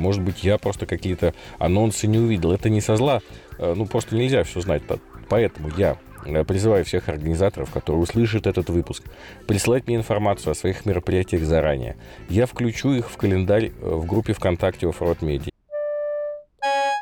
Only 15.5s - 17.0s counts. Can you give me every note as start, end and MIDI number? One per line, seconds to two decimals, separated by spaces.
15.71 16.38 74
16.63 16.89 73
16.63 16.96 80